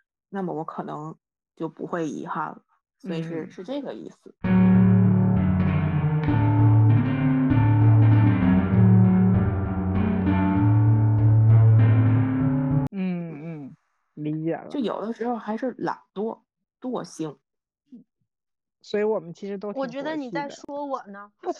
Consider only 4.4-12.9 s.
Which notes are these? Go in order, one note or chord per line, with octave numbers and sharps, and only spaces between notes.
A2 F#3
A2
D3
F#2
F#3
D3 D#3
D3
A2 D4
A2
D3 C4
A#3
C4
D3
A2 D4
A2
C4
F#2 D4
C4
F#2 F#3
G3
A2 F#3
A2
F#2 G3
F#2
F#2 A3
F#2 D4
A2
A2
A2
A2
G2 C4
D3
D3
D3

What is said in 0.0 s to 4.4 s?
那么我可能就不会遗憾了。所以是、嗯是这个意思。